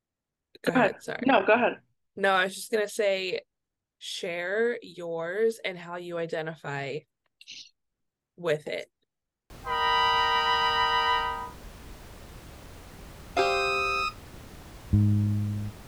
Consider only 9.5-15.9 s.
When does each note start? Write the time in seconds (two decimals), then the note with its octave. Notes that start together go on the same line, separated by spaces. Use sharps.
9.66 A#4 D#5 G5 B5
13.37 G4 C5 F5 D#6 E6
14.93 G#2